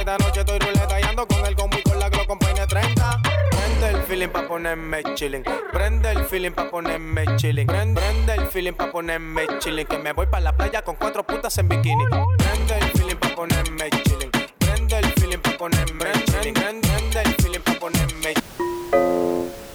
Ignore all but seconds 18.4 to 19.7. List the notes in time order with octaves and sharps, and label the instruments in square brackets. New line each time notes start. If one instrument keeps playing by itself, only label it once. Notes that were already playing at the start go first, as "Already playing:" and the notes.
[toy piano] F4
[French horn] F2 [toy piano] A4 C#5 F5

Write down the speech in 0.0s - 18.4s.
esta noche estoy ruleta y ando con el combo y con la Glock compañía 30. Prende el feeling pa' ponerme chilling. Prende el feeling pa' ponerme chilling. Prende, prende el feeling pa' ponerme chilling. Que me voy pa' la playa con cuatro putas en bikini. Prende el feeling pa' ponerme chilling. Ponerme chilling. Prende, el feeling pa' ponerme